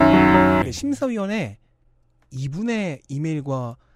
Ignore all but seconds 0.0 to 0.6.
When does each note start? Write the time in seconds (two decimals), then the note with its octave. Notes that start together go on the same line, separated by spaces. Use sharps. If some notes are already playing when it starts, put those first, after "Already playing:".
Already playing: F#2 D#3 E5
0.13 F#3
0.34 F#2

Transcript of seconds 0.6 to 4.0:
근데 심사위원회 이분의 이메일과